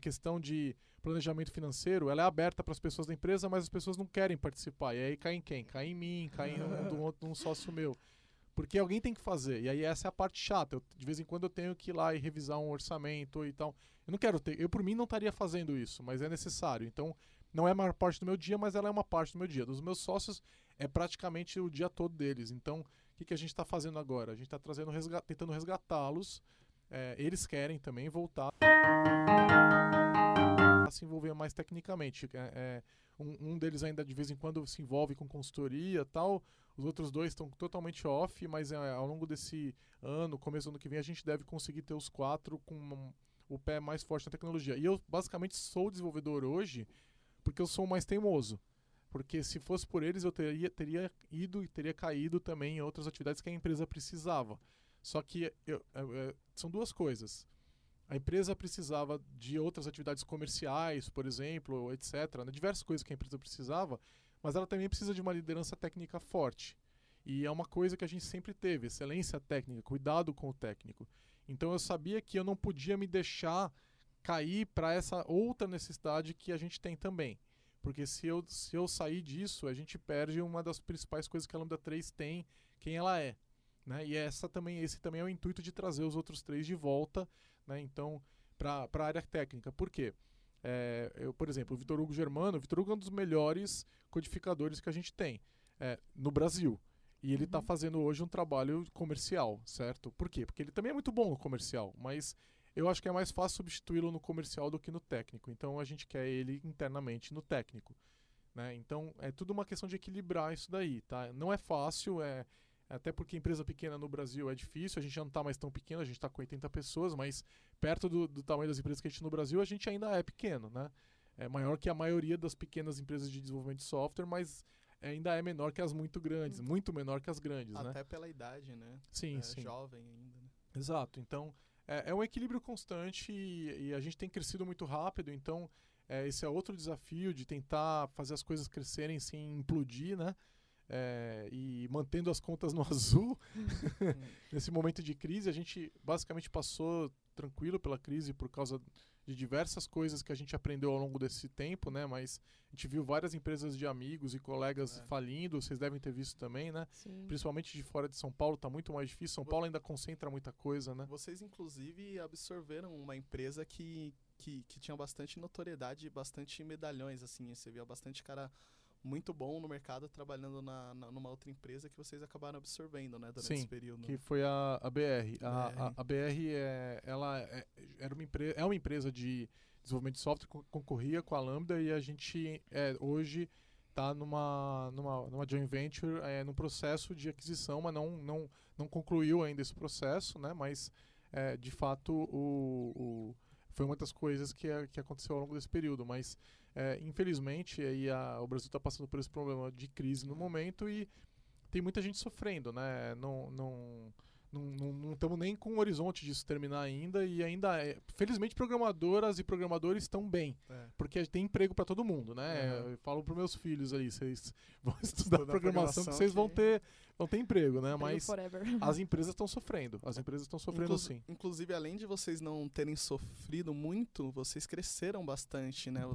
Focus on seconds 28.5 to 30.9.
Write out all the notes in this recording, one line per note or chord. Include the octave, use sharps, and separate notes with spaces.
D#4 D#5
D#3
D#3
G#3
G5
D#3 F5
D#4
D#4
G#3
G2 G5
G2 F5